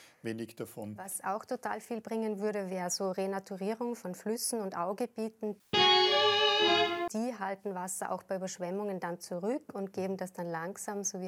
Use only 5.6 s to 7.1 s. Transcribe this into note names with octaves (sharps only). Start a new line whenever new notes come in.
F#4 G#4
D5
F4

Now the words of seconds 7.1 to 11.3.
Die halten Wasser auch bei Überschwemmungen dann zurück und geben das dann langsam so wie